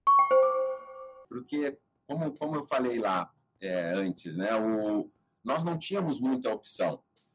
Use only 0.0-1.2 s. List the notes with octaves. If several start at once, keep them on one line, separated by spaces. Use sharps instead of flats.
C#6
G5
C5
D6